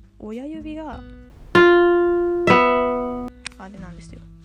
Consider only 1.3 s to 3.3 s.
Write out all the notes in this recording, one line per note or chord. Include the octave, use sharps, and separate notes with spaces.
F4
B3 E5